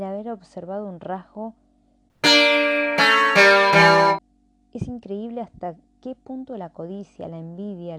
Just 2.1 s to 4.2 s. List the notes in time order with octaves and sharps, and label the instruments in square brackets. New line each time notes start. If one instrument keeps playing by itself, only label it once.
[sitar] A#3 D4
A3 C#4
G3 A#3
E3 G3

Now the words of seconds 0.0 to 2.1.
haber observado un rasgo.